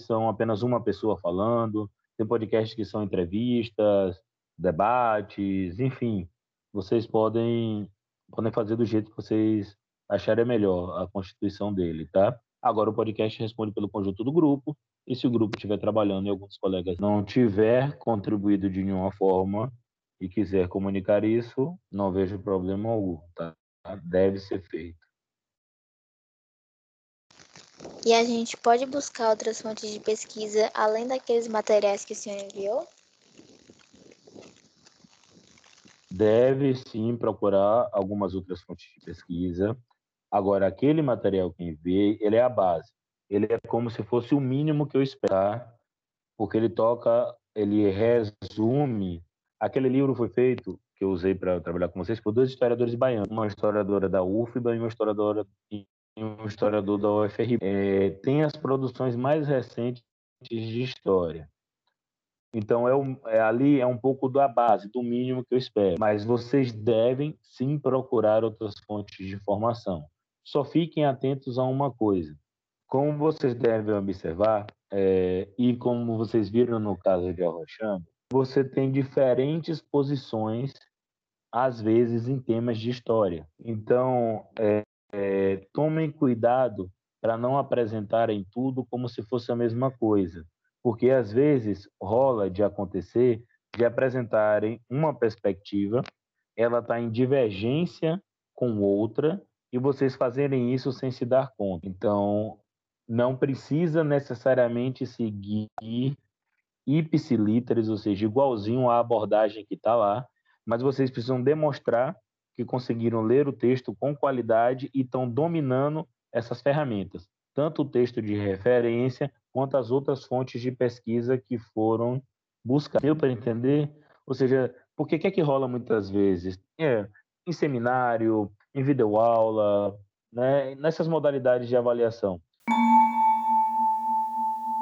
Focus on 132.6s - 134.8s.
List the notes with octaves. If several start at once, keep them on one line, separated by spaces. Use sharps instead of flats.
A#3 A5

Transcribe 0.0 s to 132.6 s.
são apenas uma pessoa falando, tem podcasts que são entrevistas, debates, enfim. Vocês podem podem fazer do jeito que vocês acharem melhor a constituição dele, tá? Agora o podcast responde pelo conjunto do grupo e se o grupo estiver trabalhando e alguns colegas não tiver contribuído de nenhuma forma e quiser comunicar isso, não vejo problema algum, tá? Deve ser feito. E a gente pode buscar outras fontes de pesquisa além daqueles materiais que o senhor enviou? Deve sim procurar algumas outras fontes de pesquisa. Agora, aquele material que enviei, ele é a base ele é como se fosse o mínimo que eu esperar, porque ele toca, ele resume. Aquele livro foi feito, que eu usei para trabalhar com vocês, por dois historiadores baianos, uma historiadora da UFBA e uma historiadora um historiador da UFRB. É, tem as produções mais recentes de história. Então, é, é, ali é um pouco da base, do mínimo que eu espero. Mas vocês devem sim procurar outras fontes de informação. Só fiquem atentos a uma coisa: como vocês devem observar, é, e como vocês viram no caso de Arrochamba, você tem diferentes posições, às vezes, em temas de história. Então, é, é, tomem cuidado para não apresentarem tudo como se fosse a mesma coisa, porque às vezes rola de acontecer de apresentarem uma perspectiva, ela está em divergência com outra, e vocês fazerem isso sem se dar conta. Então, não precisa necessariamente seguir ipsiliteres, ou seja, igualzinho à abordagem que está lá, mas vocês precisam demonstrar que conseguiram ler o texto com qualidade e estão dominando essas ferramentas, tanto o texto de referência quanto as outras fontes de pesquisa que foram buscadas. Deu para entender? Ou seja, por que é que rola muitas vezes? É, em seminário, em videoaula, né, nessas modalidades de avaliação